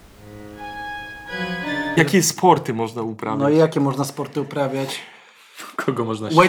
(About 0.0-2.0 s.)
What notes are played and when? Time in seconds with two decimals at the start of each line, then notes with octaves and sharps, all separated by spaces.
0.16 G#2
0.58 G#5
1.29 F3 F#3 B4 G#6
1.64 C#3 D4 D#4 A6